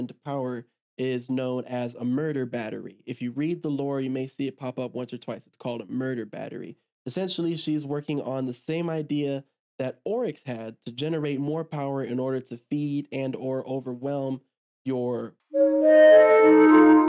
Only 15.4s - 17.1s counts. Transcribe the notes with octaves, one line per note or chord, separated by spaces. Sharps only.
D#4 C#5
C5 D#5
A4
D#4
F4